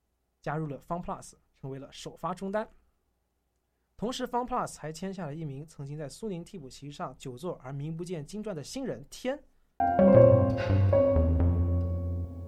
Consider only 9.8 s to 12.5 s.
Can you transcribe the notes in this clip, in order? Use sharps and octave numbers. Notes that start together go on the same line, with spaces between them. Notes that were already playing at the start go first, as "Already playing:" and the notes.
Already playing: F5 G5
G3 C#5
C5
A#2 C#5
G2
G2
C#5
E2
F2